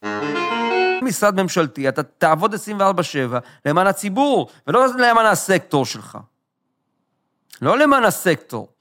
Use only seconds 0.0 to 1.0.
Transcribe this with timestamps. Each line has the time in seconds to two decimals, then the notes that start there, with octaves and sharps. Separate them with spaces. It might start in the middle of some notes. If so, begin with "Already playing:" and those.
0.03 G#2
0.21 D3
0.35 F4
0.50 A#3
0.70 F#4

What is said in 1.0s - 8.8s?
משרד ממשלתי, אתה תעבוד 24-7 למען הציבור, ולא למען הסקטור שלך. לא למען הסקטור,